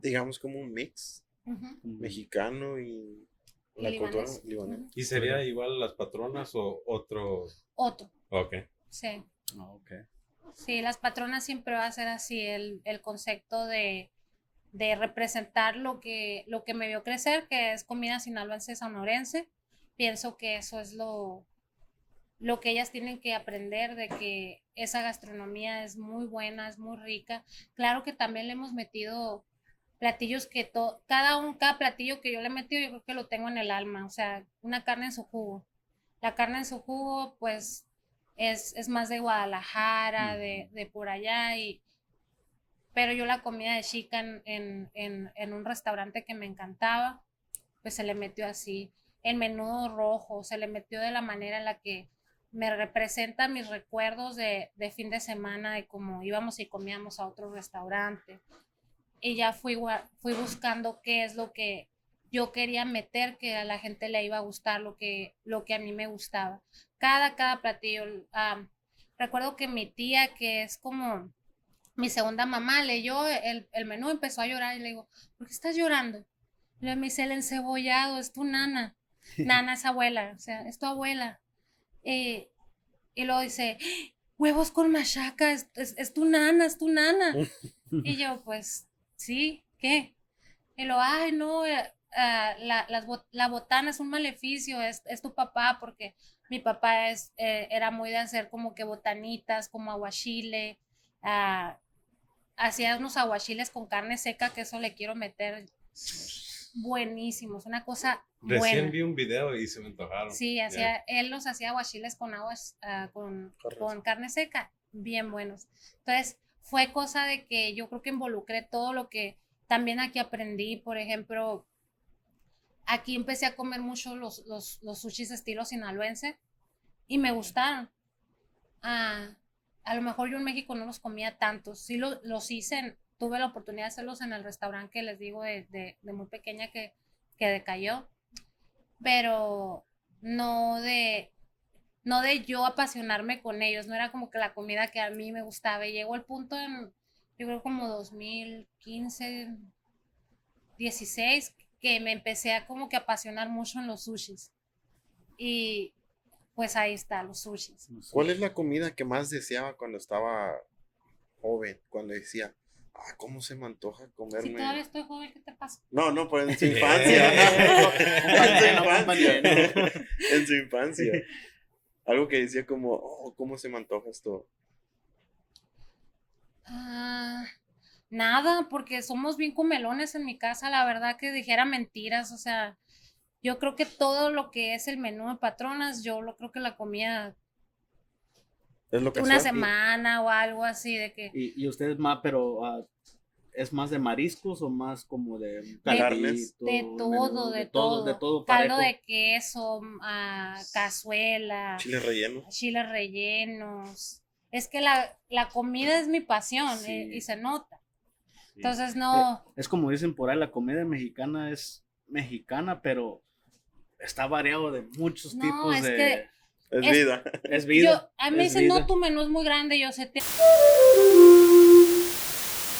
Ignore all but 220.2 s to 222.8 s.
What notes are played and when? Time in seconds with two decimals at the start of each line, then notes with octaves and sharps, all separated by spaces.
220.40 E5
220.58 D5
220.76 C5
220.95 G4
221.12 F4